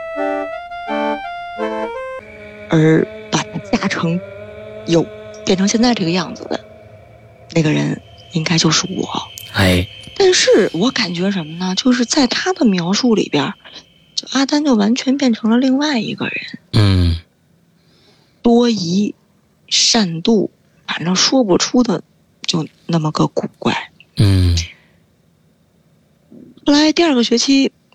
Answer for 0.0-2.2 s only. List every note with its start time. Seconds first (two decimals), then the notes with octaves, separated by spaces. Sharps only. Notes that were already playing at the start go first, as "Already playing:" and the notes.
Already playing: E5
0.17 D4 G4
0.52 F5
0.70 F5
0.87 A3 D4 A4 G5
1.24 F5
1.58 A3 E4 A4 C5
1.71 C5
1.82 A#4
1.95 C5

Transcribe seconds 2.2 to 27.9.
而把她嫁成有变成现在这个样子的那个人，应该就是我。哎。但是我感觉什么呢？就是在他的描述里边，就阿丹就完全变成了另外一个人。嗯，多疑、善妒，反正说不出的，就那么个古怪。嗯。后来第二个学期，